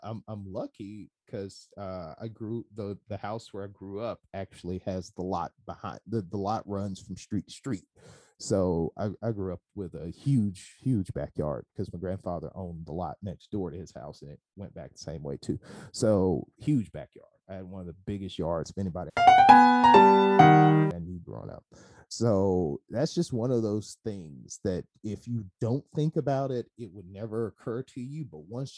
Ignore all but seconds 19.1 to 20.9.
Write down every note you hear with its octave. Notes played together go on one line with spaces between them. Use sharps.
F5
F#5
G5
B3 G#5
A#5
G3 A5
D#3 F#5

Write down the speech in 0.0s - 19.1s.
I'm I'm lucky because uh, I grew the the house where I grew up actually has the lot behind the the lot runs from street to street. So I, I grew up with a huge huge backyard because my grandfather owned the lot next door to his house and it went back the same way too. So huge backyard. I had one of the biggest yards of anybody